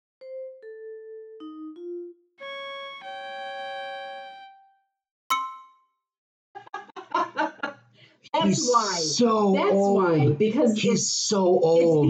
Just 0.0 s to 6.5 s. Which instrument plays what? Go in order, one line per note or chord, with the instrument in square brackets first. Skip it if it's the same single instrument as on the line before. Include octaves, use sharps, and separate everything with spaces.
[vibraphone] C5
A4
D#4
F4
[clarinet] C#5 [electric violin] C#6
[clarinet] C#5 [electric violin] G5
[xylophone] C6 E6 C#7